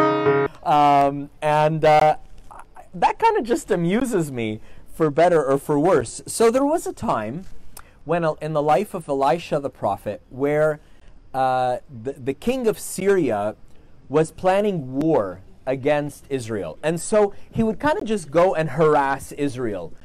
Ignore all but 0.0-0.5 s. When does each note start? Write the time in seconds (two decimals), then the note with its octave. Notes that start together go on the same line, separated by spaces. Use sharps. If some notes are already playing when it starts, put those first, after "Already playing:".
Already playing: C#3 D#4
0.26 C#3